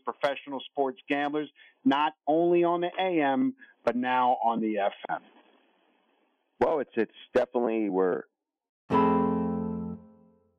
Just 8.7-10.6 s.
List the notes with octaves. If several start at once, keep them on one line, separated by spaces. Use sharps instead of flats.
F2 D#3 A3 C4 G#4 B5